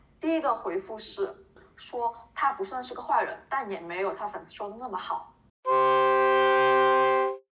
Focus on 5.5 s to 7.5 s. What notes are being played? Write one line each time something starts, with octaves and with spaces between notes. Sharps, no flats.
G4 C5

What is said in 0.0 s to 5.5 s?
第一个回复是。说他不算是个坏人，但也没有他粉丝说的那么好。